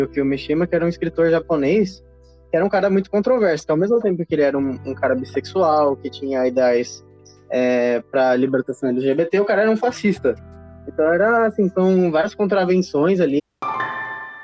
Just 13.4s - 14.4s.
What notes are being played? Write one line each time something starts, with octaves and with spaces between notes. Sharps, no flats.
D6
A5
C6
A6